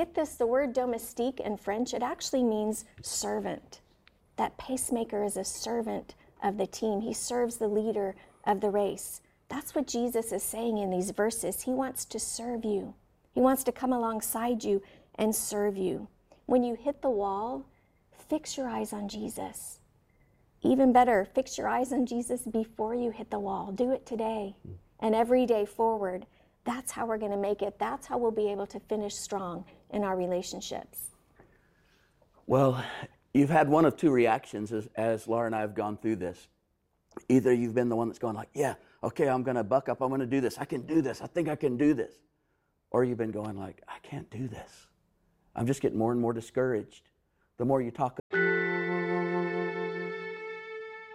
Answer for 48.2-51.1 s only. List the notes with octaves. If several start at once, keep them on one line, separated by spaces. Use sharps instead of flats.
F3 G4 A4 F#6 B6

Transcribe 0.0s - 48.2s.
get this the word domestique in French, it actually means servant. That pacemaker is a servant of the team, he serves the leader of the race. That's what Jesus is saying in these verses. He wants to serve you, He wants to come alongside you and serve you. When you hit the wall, fix your eyes on Jesus. Even better, fix your eyes on Jesus before you hit the wall. Do it today and every day forward. That's how we're going to make it. That's how we'll be able to finish strong in our relationships. Well, You've had one of two reactions as, as Laura and I have gone through this. Either you've been the one that's going like, yeah, okay, I'm going to buck up. I'm going to do this. I can do this. I think I can do this. Or you've been going like, I can't do this. I'm just getting more and more discouraged. The more you talk